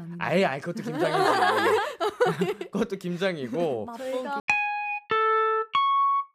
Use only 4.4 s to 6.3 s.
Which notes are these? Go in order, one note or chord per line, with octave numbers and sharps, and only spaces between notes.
G#5
A4
C#6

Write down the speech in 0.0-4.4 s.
아닌데. 아예, 아예, 그것도 김장이지. 그것도 김장이고. 저희가